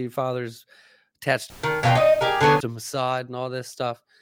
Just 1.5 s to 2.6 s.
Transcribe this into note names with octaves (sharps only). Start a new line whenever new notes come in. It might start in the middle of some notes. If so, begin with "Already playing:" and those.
D#3
B2 F4 A4 G5
D#4 D#5
G4 G#4 A#4
D3 F#3 B3 C#4